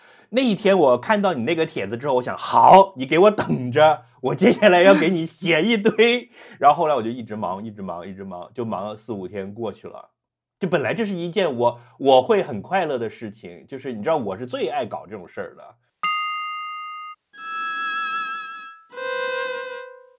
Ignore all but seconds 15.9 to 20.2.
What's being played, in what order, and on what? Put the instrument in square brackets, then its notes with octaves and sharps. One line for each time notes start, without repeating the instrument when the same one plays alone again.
[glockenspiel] D#6 C7 F7
[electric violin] E6 G#6
B4 C5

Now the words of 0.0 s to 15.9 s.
那一天我看到你那个帖子之后，我想好，你给我等着，我接下来要给你写一堆。然后后来我就一直忙，一直忙，一直忙，就忙了四五天过去了。就本来这是一件我我会很快乐的事情，就是你知道我是最爱搞这种事儿的，